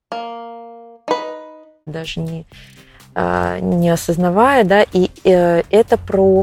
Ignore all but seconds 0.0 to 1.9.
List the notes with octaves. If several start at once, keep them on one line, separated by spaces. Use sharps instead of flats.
A#3
D#4 B4